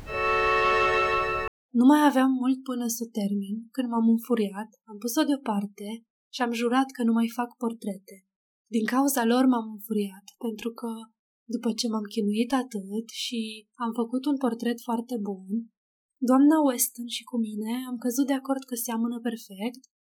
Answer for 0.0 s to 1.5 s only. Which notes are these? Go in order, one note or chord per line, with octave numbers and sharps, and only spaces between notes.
F#4 A4 C#5 D#5 E6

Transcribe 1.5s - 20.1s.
Nu mai aveam mult până să termin, când m-am înfuriat, am pus-o deoparte și am jurat că nu mai fac portrete. Din cauza lor m-am înfuriat, pentru că, după ce m-am chinuit atât și am făcut un portret foarte bun, Doamna Weston și cu mine am căzut de acord că seamănă perfect,